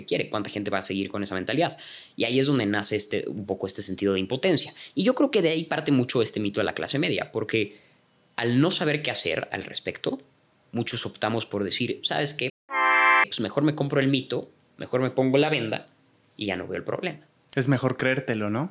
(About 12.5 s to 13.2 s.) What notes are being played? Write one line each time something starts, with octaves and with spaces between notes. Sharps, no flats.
C4 E4 G4 A5 C6